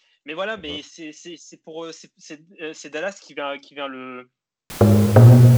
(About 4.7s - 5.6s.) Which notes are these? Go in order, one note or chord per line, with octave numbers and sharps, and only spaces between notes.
G#2
A#2
B2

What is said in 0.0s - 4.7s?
Mais voilà, mais c'est pour. C'est Dallas qui vient, qui vient le.